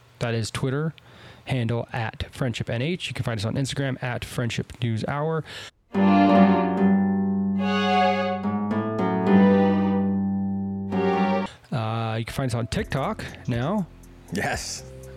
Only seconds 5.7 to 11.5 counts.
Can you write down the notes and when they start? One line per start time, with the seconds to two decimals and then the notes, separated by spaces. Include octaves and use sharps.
5.94 G2 A#3 D4 F4
6.29 G2
6.35 F#2
6.77 G2
7.60 G#4 C#5 F#5
8.43 G#2
8.71 A2
8.98 F#2
9.26 G2 D#4 G4 B4
10.92 F#2 G4 A#4 C#5
11.13 G2